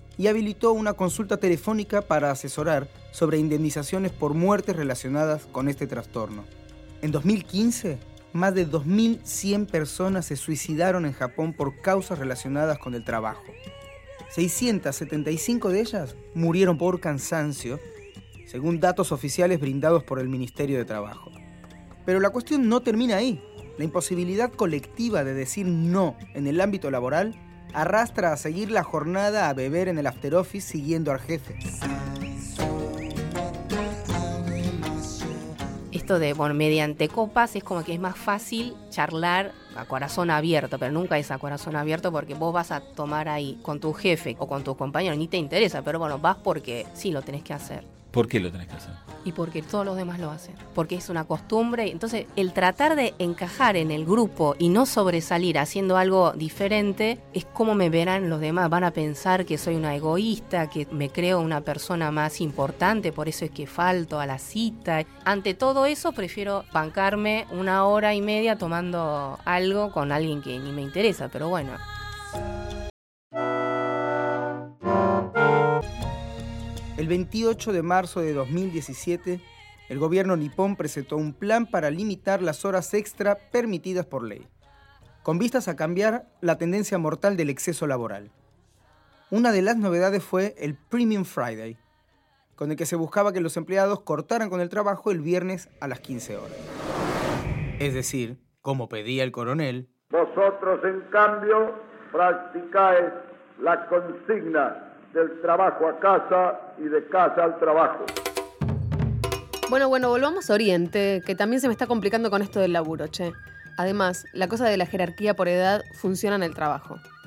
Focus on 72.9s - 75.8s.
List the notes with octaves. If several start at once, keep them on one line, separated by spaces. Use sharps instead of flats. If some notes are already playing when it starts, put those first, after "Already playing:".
B2 D4 E5
F#2 A2 G3 F4
D3 G3 A3 A#4 F5